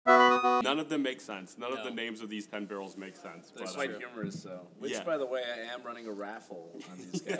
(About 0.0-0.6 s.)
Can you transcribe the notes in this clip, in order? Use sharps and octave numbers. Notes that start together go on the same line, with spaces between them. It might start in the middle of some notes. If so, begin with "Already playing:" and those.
B3 F#4 E5
B5
D#6
B3 F#4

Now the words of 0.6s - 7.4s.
None of them make sense. None of the names of these ten barrels make sense. They're but, uh, quite humorous, though. Which, Yeah. by the way, I am running a raffle on these guys.